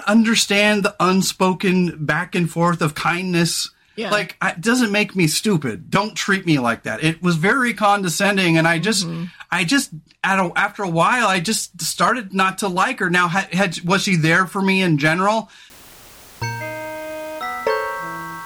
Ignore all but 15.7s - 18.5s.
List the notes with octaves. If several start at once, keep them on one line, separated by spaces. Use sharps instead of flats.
A#2 A#5 G6 C#7
D#4 C7
B3 E6 B6
A4 A#4 C5 C#5 A#5 C#6 G6
E3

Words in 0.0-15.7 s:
understand the unspoken back and forth of kindness? Yeah. Like, it doesn't make me stupid. Don't treat me like that. It was very condescending, and I just, I just, at after a while, I just started not to like her. Now, had, had was she there for me in general?